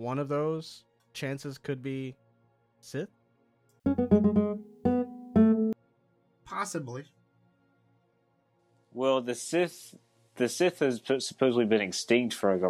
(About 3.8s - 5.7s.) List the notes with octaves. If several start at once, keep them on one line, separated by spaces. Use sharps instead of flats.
C#4
B3
G#3
G#3
G#3
B3
A3